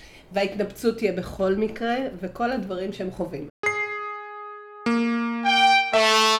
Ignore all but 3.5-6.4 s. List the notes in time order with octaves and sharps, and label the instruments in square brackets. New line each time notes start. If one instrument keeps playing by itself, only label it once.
[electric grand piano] G#4 C7
A#3
[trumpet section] G5
[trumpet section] A3 [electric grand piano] E5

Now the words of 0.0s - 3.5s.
וההתנפצות תהיה בכל מקרה, וכל הדברים שהם חווים.